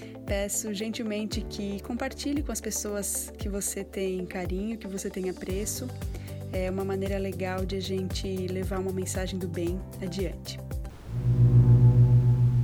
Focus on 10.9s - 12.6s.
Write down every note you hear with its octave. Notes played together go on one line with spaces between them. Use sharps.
A#1 B2